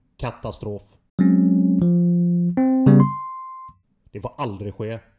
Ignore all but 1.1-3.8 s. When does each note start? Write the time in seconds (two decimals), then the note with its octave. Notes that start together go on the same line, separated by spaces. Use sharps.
1.19 F#3 G#3 C4 C#4
1.82 F3
2.57 C4
2.86 C#3 G3 B3
3.00 C6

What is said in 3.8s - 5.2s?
Det får aldrig ske.